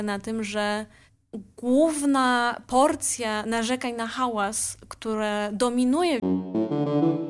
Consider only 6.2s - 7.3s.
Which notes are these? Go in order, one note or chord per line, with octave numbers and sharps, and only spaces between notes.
F#2
A2
D3
D3
E3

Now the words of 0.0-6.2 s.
na tym, że główna porcja narzekań na hałas, które dominuje